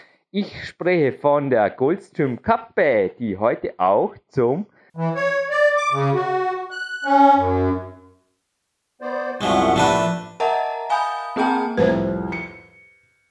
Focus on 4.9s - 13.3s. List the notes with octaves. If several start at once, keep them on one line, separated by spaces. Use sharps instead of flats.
E3
C#5
D5
D6
C#3
F#4
F#6
C#4
F#2
B3 C5 D5
C2 F#2 F3 G3 G#3 E5 F#5 C#6
A2 F3 A3 D4 B4
A#4 D#5 E5 F#5 A5 A#5
F5 G#5 B5 D#6 G6
A#3 C4 G#4 G5 A5 A#5
C2 F2 A2 B4 C5
C#7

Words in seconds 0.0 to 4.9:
Ich spreche von der Goldstream Kappe, die heute auch zum